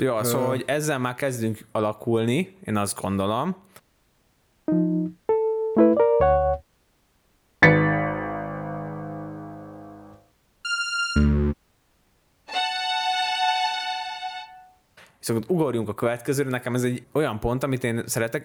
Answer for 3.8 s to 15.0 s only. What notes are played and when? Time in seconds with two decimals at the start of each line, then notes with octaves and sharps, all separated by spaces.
4.68 F3 D#4
5.29 A4
5.77 A3 E4 B4
5.97 A#4 D5
6.20 D2 C#5 F#5
7.62 G#1 G#2 B4 A6 B6 C#7
10.65 F6
11.16 D2
12.50 F#5 A5